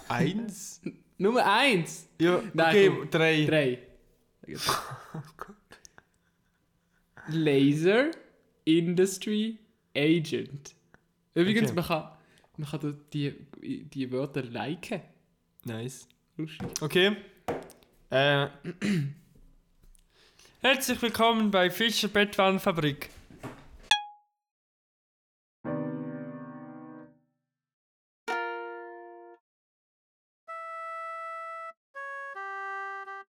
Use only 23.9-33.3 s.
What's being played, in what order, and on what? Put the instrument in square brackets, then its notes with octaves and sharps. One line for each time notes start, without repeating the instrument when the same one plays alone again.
[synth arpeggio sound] G#5
[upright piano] C3 D#3 B3 D5
[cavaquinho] F4 F#4 A#4
[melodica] E5
C#5
G4
G4